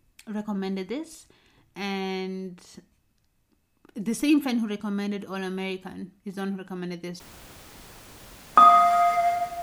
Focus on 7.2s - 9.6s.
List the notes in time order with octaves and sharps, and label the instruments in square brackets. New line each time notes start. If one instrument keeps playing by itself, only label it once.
[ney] F5 [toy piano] D#6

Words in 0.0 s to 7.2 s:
recommended this, and the same friend who recommended All American is the one who recommended this.